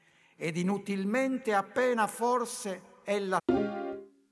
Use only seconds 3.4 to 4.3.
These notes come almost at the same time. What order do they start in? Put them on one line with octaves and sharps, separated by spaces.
F4 C#4 G4 G#3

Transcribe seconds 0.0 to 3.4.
ed inutilmente appena forse ella